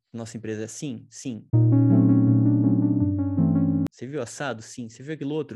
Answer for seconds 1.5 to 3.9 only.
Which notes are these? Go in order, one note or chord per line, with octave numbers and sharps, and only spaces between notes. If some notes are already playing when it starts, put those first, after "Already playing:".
A#2 D#4
C#4
F#3 A3 C4 C#4
C#4
A#2 C#4
D4
F#3 A3 C4 C#4
D4
G2 D4
C#4
E3 A3 C4
C#4